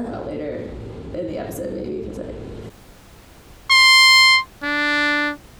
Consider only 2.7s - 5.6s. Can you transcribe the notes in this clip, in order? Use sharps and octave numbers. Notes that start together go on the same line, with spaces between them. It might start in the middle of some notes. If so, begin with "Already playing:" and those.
C6
D4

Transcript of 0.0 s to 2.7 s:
talk about later in the episode, maybe because I.